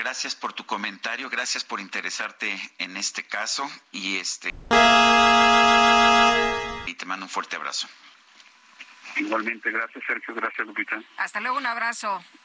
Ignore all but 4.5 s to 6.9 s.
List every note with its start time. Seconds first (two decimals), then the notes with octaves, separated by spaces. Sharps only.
4.71 A#3 G#4 E5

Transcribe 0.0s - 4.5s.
gracias por tu comentario, gracias por interesarte en este caso y este